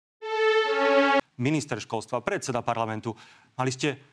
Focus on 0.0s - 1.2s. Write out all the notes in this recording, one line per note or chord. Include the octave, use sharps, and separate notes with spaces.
A4
C#4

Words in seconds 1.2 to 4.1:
minister školstva, predseda parlamentu. Mali ste